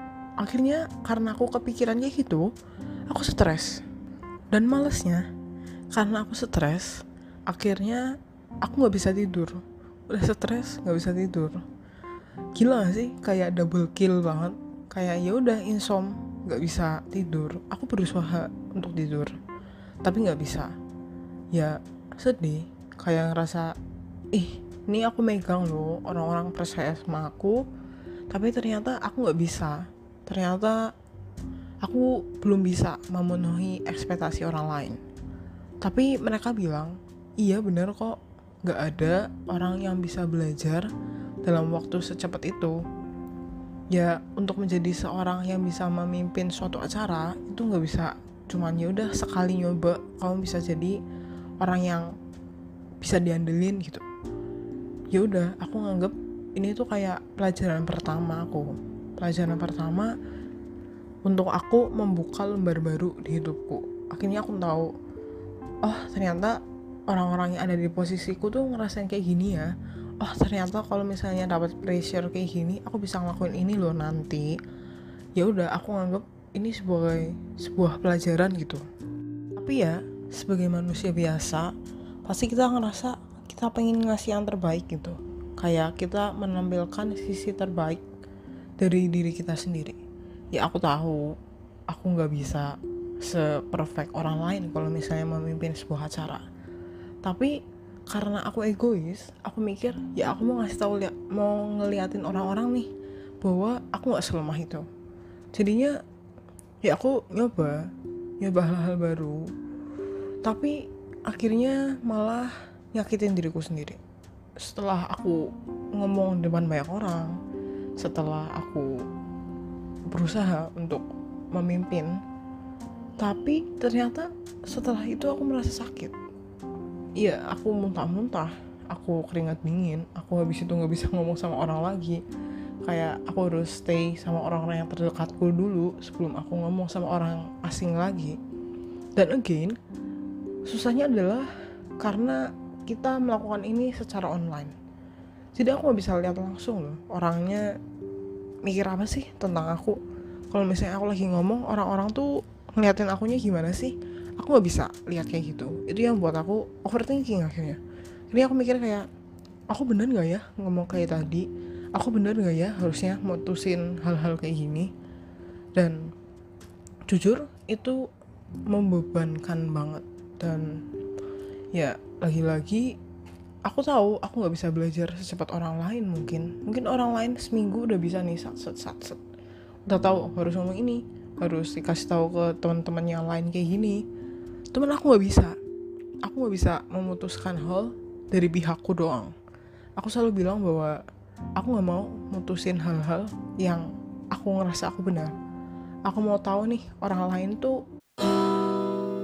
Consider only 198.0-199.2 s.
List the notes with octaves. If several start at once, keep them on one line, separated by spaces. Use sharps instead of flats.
B2 G3 B3 E4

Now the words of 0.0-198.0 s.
Akhirnya karena aku kepikiran kayak gitu aku stres. Dan malesnya karena aku stres akhirnya aku nggak bisa tidur udah stres nggak bisa tidur. Gila sih? Kayak double kill banget. Kayak ya udah insom nggak bisa tidur. Aku berusaha untuk tidur tapi nggak bisa. Ya sedih. Kayak ngerasa ih ini aku megang loh orang-orang percaya sama aku tapi ternyata aku nggak bisa. Ternyata aku belum bisa memenuhi ekspektasi orang lain. Tapi mereka bilang iya bener kok gak ada orang yang bisa belajar dalam waktu secepat itu. Ya untuk menjadi seorang yang bisa memimpin suatu acara itu nggak bisa. Cuman ya udah sekali nyoba kamu bisa jadi orang yang bisa diandelin gitu. Ya udah aku nganggep ini tuh kayak pelajaran pertama aku. Pelajaran pertama untuk aku membuka lembar baru di hidupku. Akhirnya aku tahu oh ternyata orang-orang yang ada di posisiku tuh ngerasain kayak gini ya. Oh ternyata kalau misalnya dapat pressure kayak gini aku bisa ngelakuin ini loh nanti. Ya udah aku nganggap ini sebagai sebuah pelajaran gitu. Tapi ya sebagai manusia biasa pasti kita ngerasa kita pengen ngasih yang terbaik gitu. Kayak kita menampilkan sisi terbaik dari diri kita sendiri. Ya aku tahu aku nggak bisa seperfect orang lain kalau misalnya memimpin sebuah acara tapi karena aku egois aku mikir ya aku mau ngasih tahu lihat mau ngeliatin orang-orang nih bahwa aku nggak selemah itu. Jadinya ya aku nyoba nyoba hal-hal baru tapi akhirnya malah nyakitin diriku sendiri. Setelah aku ngomong depan banyak orang setelah aku berusaha untuk memimpin tapi ternyata setelah itu aku merasa sakit iya aku muntah-muntah. Aku keringat dingin. Aku habis itu nggak bisa ngomong sama orang lagi. Kayak aku harus stay sama orang-orang yang terdekatku dulu sebelum aku ngomong sama orang asing lagi. Dan again susahnya adalah karena kita melakukan ini secara online. Jadi aku nggak bisa lihat langsung loh orangnya mikir apa sih tentang aku. Kalau misalnya aku lagi ngomong orang-orang tuh ngeliatin akunya gimana sih aku nggak bisa lihat kayak gitu. Itu yang buat aku overthinking akhirnya. Ini aku mikir kayak aku bener nggak ya ngomong kayak tadi? Aku bener nggak ya harusnya mutusin hal-hal kayak gini? Dan jujur itu membebankan banget. Dan ya lagi-lagi aku tahu aku nggak bisa belajar secepat orang lain mungkin. Mungkin orang lain seminggu udah bisa nih sat sat sat sat. Udah tahu harus ngomong ini harus dikasih tahu ke teman-teman yang lain kayak gini cuman aku nggak bisa. Aku nggak bisa memutuskan hal dari pihakku doang. Aku selalu bilang bahwa aku nggak mau mutusin hal-hal yang aku ngerasa aku benar. Aku mau tahu nih orang lain tuh